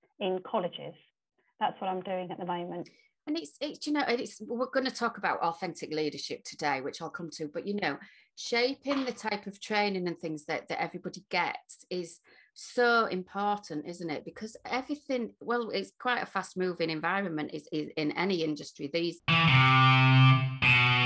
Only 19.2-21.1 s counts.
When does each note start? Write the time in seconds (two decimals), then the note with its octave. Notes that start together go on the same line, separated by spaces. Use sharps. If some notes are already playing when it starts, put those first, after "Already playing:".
19.29 E3
19.48 C3
20.63 B2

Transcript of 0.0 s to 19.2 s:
in colleges. That's what I'm doing at the moment. And it's it's you know it's we're going to talk about authentic leadership today which i'll come to but you know shaping the type of training and things that that everybody gets is so important isn't it? Because everything well it's quite a fast moving environment is, is in any industry these